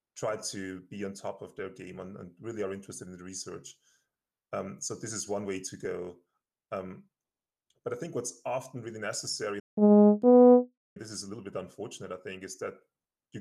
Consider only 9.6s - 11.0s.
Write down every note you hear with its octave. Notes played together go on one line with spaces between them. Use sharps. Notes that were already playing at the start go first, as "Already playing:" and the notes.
G#3
B3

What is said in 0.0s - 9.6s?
try to be on top of their game and, and really are interested in the research. Um, so this is one way to go. Um, but I think what's often really necessary,